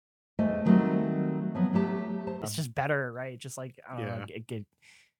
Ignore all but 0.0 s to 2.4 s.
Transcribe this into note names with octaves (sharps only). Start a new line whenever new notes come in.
E2 A3 C5 D#5 G#5
D3 D#3 F#3 G3 A3 C4
F3 F#3 B3
F#3 A3 G4 A5
C5 A5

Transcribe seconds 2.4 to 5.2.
it's just better, right? Just like I don't know, it, it